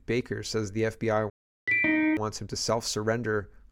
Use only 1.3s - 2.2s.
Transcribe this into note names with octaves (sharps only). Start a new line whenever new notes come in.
B6 D7
D#4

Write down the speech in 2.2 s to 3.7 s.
wants him to self-surrender